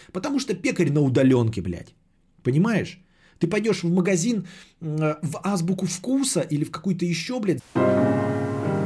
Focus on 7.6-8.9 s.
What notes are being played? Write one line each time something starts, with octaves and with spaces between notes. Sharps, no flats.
G#2 C3 G3 C4 F4 C5
A#2 C#3
D#3 G3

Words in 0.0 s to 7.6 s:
Потому что пекарь на удаленке, блядь. Понимаешь? Ты пойдешь в магазин в азбуку вкуса или в какую-то еще, блядь,